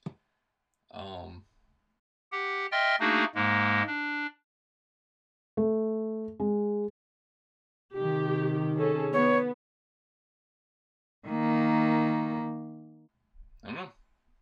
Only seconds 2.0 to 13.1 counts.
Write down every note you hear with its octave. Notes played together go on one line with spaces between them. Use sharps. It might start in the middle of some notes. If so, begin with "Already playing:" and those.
G4 F#5
D#5 E5 G5 C6 F6 A6
A3 A#3 D4 D#4 F#4 G#4
G#2 G#3 A#3
D4
A3
G#3
C3 D#3 G4
C#4 G#4 A4
B3 C#5
D#3 A#3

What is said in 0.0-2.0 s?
Um,